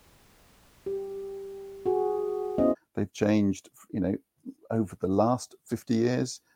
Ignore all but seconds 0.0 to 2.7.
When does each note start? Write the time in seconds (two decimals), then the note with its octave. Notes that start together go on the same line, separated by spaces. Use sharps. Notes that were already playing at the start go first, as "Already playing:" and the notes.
0.86 G4
1.86 F#4 G#4
2.58 B3 C#4 E4 C5 D#5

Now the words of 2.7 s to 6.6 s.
They've changed, you know, over the last 50 years